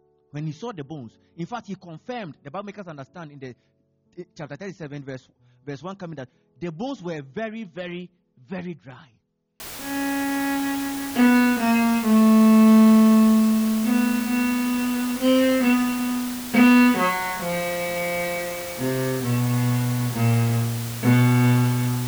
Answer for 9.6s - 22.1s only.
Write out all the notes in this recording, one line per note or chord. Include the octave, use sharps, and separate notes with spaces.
C#4
B3
A#3
A3
B3
B3
C4
B3
B3
F#3
F3
C3
B2
A#2
B2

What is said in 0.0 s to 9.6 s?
when he saw the bones, in fact, he confirmed, the Bible makes us understand in the eh, chapter 37, verse, verse 1 coming that the bones were very, very, very dry.